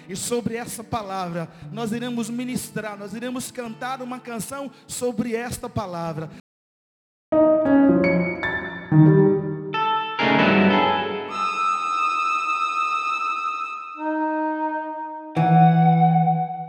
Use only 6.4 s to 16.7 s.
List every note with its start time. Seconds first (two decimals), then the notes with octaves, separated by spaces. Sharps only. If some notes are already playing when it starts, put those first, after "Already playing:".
7.32 D#4
7.65 C#4
7.89 F3
8.04 C#7
8.43 A6
8.92 D#3
9.06 G3
9.74 A4
10.19 C#3 A3 D4 D#4 G#4 A#4
10.39 G2 F#3 B3 D#4 E4
10.70 G#4 A4
11.30 D#6 E6
13.97 D#4
15.37 E3 F#5